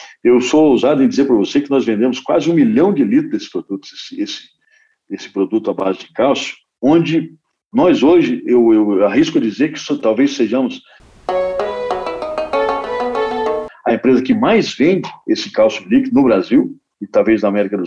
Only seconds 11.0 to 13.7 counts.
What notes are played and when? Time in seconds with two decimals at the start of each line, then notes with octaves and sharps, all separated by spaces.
11.29 F#3 C#5
11.59 G#3 B4
11.91 F#3
12.06 E4
12.22 D#4
12.38 D#4
12.53 C#4 A4
12.69 C#4
12.84 A3 B4
13.00 B3
13.15 C#4 A4
13.31 B3
13.46 D#3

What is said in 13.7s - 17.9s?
a empresa que mais vende esse cálcio líquido no Brasil e talvez na América do